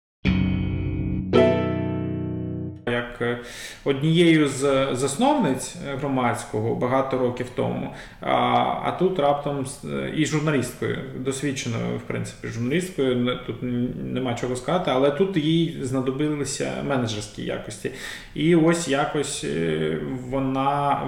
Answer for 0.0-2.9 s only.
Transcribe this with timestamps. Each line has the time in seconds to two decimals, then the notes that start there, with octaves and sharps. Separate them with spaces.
0.25 F#1 B1 F#2 C3
1.33 B2 D#3 B3 A4 E5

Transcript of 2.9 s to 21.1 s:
як е, однією з засновниць громадського багато років тому. А, а тут раптом і журналісткою, досвідченою, в принципі, журналісткою, тут нема чого сказати, але тут їй знадобилися менеджерські якості. І ось якось е, вона